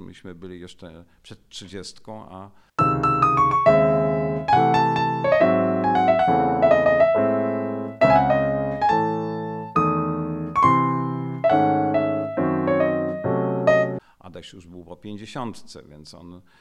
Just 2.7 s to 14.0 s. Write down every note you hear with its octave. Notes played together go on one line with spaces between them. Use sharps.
C#2 C3 D#3 E6
E6
D#6
C#6
C#6
D#2 C#3 G#3 C4 E5
G#5
C3 E3 A3 F#5
A5
A5
C#5
D#5
G#2 F#3 C4 E5
G#5
F#5
E5
F#5
E2 C#3 E3 A3 C4
E5
D#5
D#5
E5
A2 G#3 C4
C#2 C#3 G#3 C4 E5
G#5
F#5
D#5
G#5
A2 E3 A3 A5
E2 D#3 A3 D#6
C#6
C3 E3 C4 C6
E5
G#2 D#3 A3 C#4 F#5
E5
F#2 D#3 F#3 C4
C#5
D#5
C3 F#3 A3 C#4
D#5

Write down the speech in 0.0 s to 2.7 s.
Myśmy byli jeszcze przed trzydziestką, a